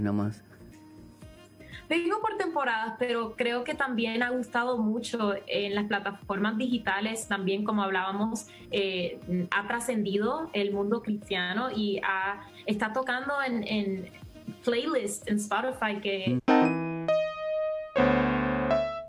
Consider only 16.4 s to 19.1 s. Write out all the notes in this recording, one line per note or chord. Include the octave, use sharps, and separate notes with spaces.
C4 D#4 A#4 D#5 F#5 A5
E3 D#7
D#5
D2 B3 C5 C#5
E5